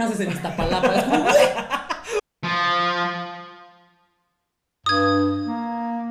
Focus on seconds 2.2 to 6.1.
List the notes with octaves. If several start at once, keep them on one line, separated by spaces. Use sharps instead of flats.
F3
G2 D#6 G#6
A#3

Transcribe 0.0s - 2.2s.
naces en Iztapalapa. Es como, güey,